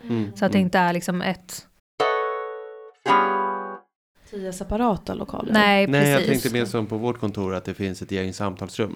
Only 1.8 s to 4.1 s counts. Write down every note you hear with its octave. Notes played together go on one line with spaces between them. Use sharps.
A4 B4 C#5 D#5 F#5
G3 B3 C#4 F4 G4 G#4